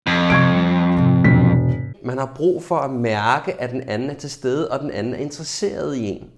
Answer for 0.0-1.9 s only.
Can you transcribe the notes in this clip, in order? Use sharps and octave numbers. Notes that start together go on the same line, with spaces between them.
F2
G2 C3 C#6 G#6 D7
G3
G#2 C3
E1 B6